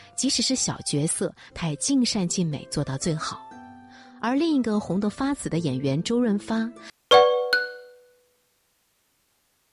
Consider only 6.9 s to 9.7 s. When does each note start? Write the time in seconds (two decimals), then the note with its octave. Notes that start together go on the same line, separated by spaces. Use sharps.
7.11 B4 D5 F#5 C#6
7.53 F#6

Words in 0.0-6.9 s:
即使是小角色，他也尽善尽美做到最好。而另一个红得发紫的演员周润发，